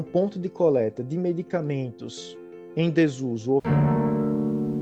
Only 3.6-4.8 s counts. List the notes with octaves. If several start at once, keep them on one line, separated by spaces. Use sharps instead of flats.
D3 F#3 A3 A#3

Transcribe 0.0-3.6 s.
ponto de coleta de medicamentos em desuso ou